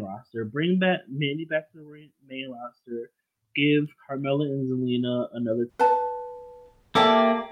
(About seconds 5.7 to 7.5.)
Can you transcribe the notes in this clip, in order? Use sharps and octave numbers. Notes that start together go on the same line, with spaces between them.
B4 A5
A#3 E4 G4 A4 D5 A5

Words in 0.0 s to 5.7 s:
roster. Bring back Mandy back to the main roster. Give Carmella and Zelina another